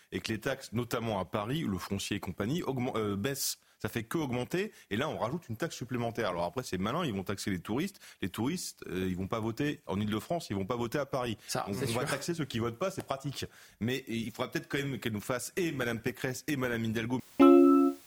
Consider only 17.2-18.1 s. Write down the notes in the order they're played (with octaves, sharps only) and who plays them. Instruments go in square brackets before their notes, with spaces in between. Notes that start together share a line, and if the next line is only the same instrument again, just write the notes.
[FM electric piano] C#4 F4 E6